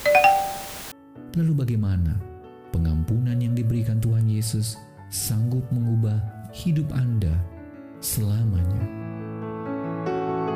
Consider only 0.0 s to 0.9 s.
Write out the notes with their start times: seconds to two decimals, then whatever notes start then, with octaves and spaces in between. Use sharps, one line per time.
0.06 D5
0.15 F#5
0.24 G5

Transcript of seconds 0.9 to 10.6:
Lalu bagaimana pengampunan yang diberikan Tuhan Yesus sanggup mengubah hidup Anda selamanya?